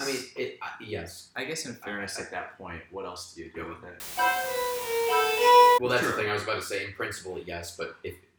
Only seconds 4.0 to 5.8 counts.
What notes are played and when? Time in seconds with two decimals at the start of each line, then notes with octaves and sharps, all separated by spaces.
4.17 C5 F#5 B5 E6 G6
4.48 B4
4.78 A#4
5.08 A4 F#5 B5 E6 G6
5.39 B4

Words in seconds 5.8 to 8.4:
Well, that's Sure. the thing I was about to say. In principle, yes, but if